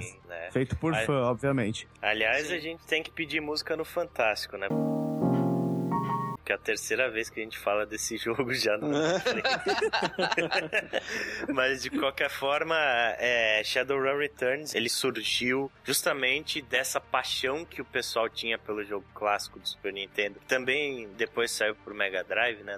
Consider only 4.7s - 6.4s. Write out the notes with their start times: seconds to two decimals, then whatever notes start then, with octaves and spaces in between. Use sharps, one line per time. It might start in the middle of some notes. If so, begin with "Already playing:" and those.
Already playing: D#3 A#3 C#4
5.21 C3 F3 A#3 C#4
5.91 C3 D#3 G#3 A#5 C#6
6.09 A#5 C#6